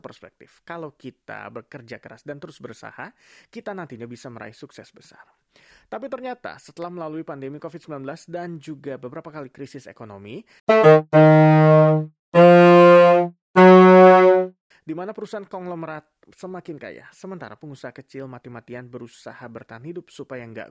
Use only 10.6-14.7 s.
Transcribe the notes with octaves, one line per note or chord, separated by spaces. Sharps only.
A3
D#3
D#3
F3
F#3